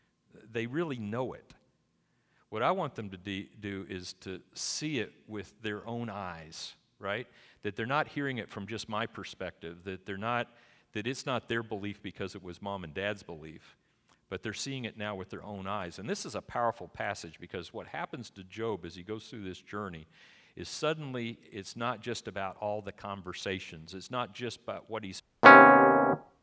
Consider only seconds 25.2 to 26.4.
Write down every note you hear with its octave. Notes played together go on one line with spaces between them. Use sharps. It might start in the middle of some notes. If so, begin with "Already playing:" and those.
D#2 C3 B3 C#4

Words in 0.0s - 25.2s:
They really know it. What I want them to do is to see it with their own eyes, right? That they're not hearing it from just my perspective, that they're not that it's not their belief because it was mom and dad's belief, but they're seeing it now with their own eyes. And this is a powerful passage because what happens to Job as he goes through this journey is suddenly it's not just about all the conversations, it's not just about what he's